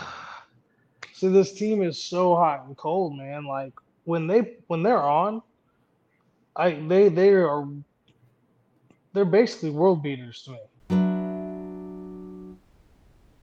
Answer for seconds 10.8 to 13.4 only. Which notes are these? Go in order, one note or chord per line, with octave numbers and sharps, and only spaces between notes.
F#3 D4 B4 E5